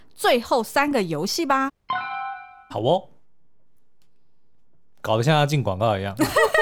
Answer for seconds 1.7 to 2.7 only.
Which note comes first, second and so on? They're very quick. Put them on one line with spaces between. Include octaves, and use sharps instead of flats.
C6 F#5 F#6 E6 G5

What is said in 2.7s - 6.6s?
好哦，搞得像要进广告一样。